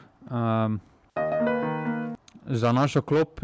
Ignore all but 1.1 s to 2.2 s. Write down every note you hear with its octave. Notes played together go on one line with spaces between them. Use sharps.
D#2 D#5
D#5
A#3
B4
D#3
A#3